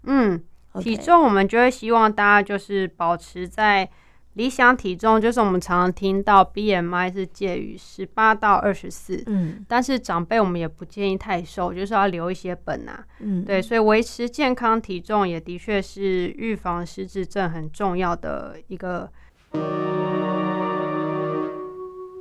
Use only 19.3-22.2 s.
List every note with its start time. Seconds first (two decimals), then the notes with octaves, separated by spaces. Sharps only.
19.54 D#3 F#3 F#4 D5 A#5